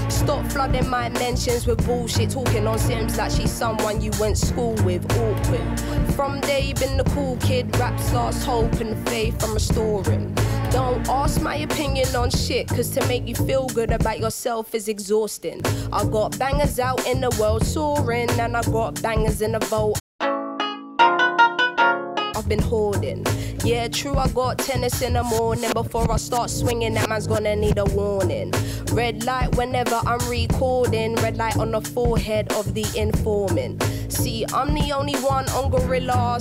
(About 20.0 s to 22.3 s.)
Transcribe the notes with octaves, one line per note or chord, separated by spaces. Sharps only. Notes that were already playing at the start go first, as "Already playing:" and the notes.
E3 A3 C#4
G#4
D3 F3 G#3 C4 A#4
B4
A#4
B4
C#3 F3 A3 A#4
G#4